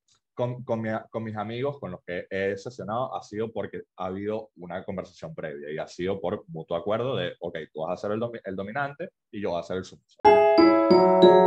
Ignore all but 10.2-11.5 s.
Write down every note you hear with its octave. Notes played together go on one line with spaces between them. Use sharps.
G#4 E5
E4 C#5
F#3 C#5
F#3 G#4